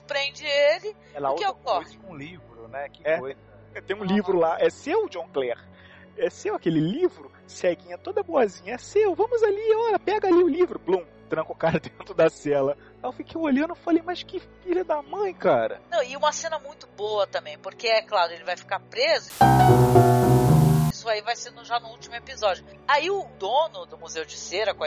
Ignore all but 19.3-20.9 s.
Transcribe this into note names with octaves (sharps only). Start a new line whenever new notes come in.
C2 G5
F#5
B2
B2 F5
C2
D#2